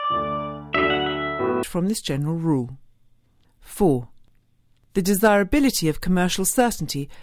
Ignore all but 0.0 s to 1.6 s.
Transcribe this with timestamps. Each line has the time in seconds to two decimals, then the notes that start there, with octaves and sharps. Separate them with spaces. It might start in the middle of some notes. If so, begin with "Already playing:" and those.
Already playing: D5
0.10 D2 D3 A3
0.74 D2 D3 F#3 D4 F#4 E5
0.90 F#5
1.06 E5
1.39 A2 F#3 B3 F#4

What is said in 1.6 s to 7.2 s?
from this general rule. 4. The desirability of commercial certainty